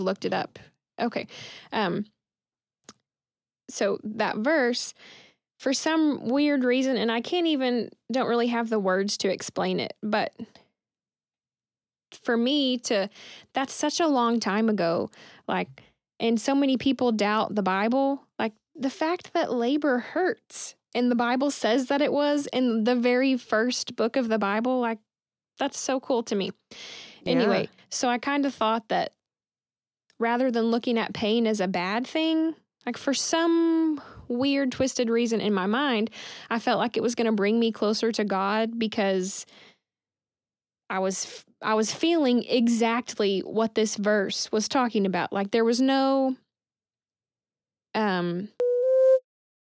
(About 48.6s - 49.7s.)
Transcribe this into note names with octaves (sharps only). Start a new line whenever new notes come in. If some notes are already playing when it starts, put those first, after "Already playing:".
Already playing: B4
C5